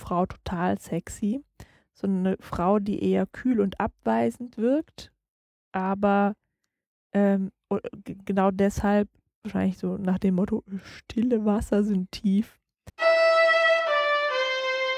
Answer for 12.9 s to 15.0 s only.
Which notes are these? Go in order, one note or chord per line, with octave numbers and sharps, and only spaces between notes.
E5
D5
C5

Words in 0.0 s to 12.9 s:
Frau total sexy. So eine Frau, die eher kühl und abweisend wirkt, aber ähm, genau deshalb wahrscheinlich so nach dem Motto, stille Wasser sind tief,